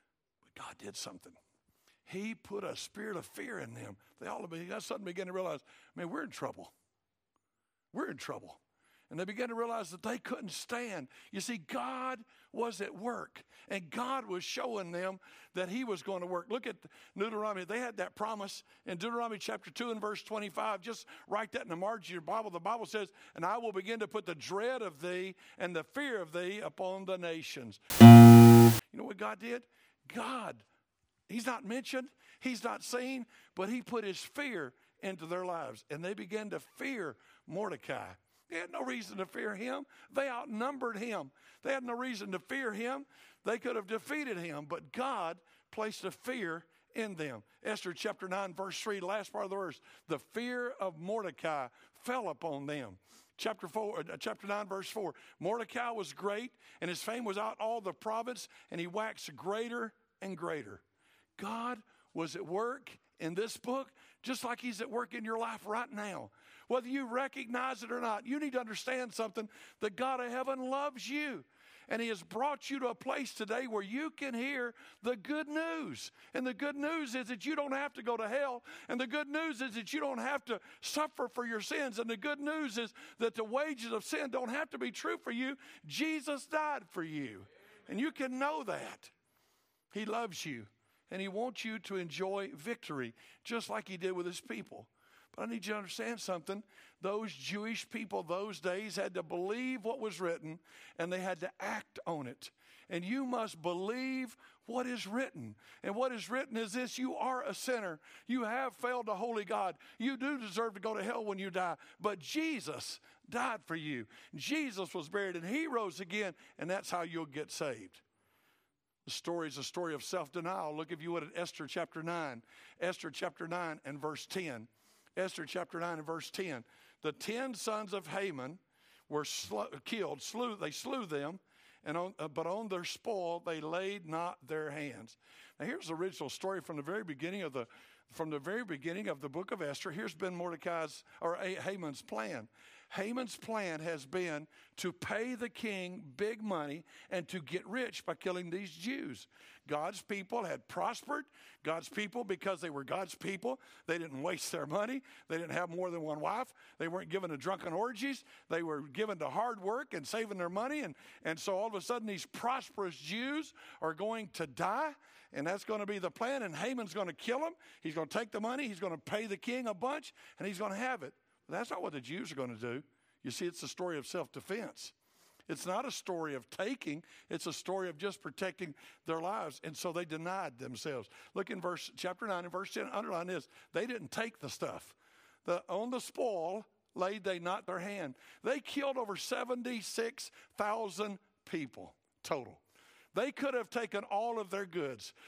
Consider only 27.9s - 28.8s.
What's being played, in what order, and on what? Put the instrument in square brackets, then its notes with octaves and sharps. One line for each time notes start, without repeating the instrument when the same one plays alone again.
[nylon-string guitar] A#2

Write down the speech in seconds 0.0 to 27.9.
But God did something. He put a spirit of fear in them. They all of a sudden began to realize, man, we're in trouble. We're in trouble. And they began to realize that they couldn't stand. You see, God was at work, and God was showing them that He was going to work. Look at Deuteronomy. They had that promise in Deuteronomy chapter 2 and verse 25. Just write that in the margin of your Bible. The Bible says, And I will begin to put the dread of thee and the fear of thee upon the nations.